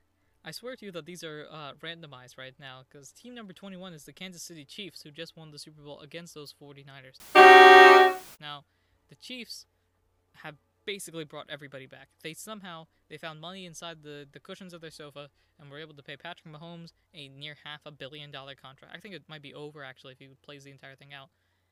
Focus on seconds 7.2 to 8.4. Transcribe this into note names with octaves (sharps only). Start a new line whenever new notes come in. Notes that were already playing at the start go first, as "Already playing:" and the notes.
C#4 D#4 F#4 G4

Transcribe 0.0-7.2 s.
I swear to you that these are uh, randomized right now because team number 21 is the Kansas City Chiefs who just won the Super Bowl against those 49ers.